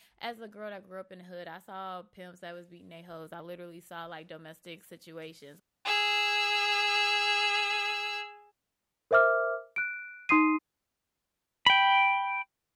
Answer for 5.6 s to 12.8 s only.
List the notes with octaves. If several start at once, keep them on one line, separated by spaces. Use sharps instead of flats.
G#4 E6
A#4 C5 E5 D6 F6
F#6 D7
D#4 C6 D#6 C7 D#7
G5 B5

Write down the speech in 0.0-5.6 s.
as a girl that grew up in the hood, I saw pimps that was beating their hoes. I literally saw like domestic situations.